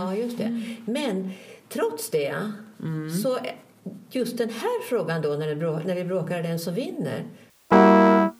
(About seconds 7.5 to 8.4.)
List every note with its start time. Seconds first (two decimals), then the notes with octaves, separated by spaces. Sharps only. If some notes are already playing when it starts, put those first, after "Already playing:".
7.72 G3 A#3 E4 F#4